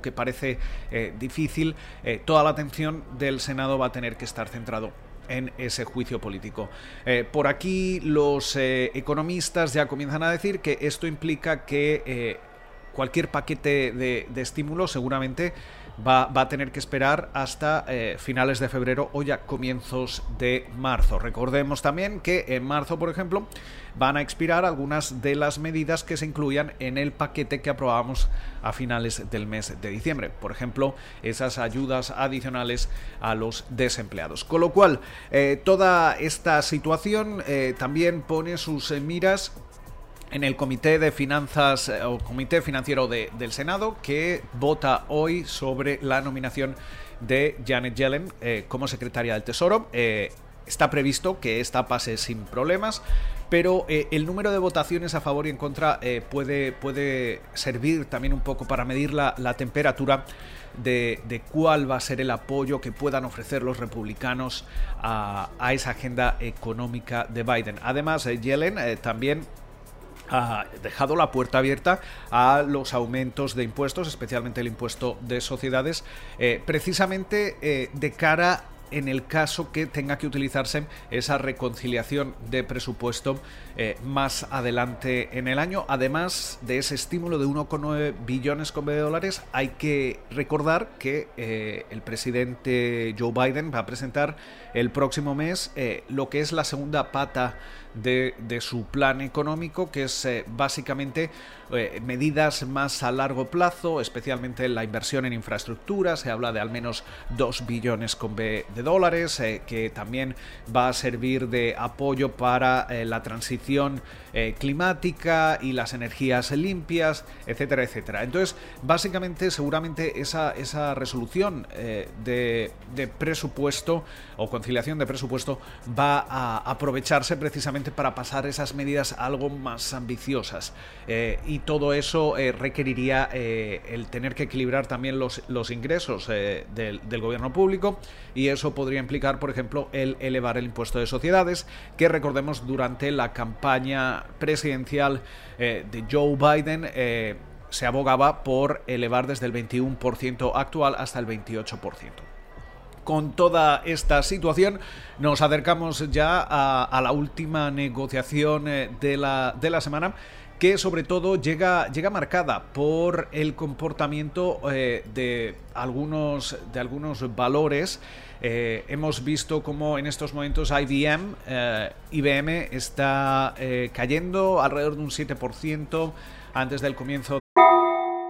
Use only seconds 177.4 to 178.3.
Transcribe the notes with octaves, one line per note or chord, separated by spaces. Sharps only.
F4 E5 F#5 G5 D#6